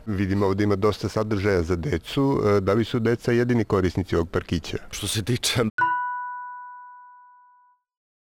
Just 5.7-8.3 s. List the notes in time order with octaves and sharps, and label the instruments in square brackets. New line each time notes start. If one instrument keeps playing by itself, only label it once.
[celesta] B5 F#6